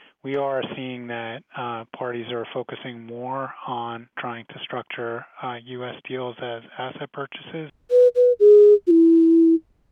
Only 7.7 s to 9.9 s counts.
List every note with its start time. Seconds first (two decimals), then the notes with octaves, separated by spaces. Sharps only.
7.91 B4
8.16 B4
8.40 G#4
8.87 F4
8.91 E4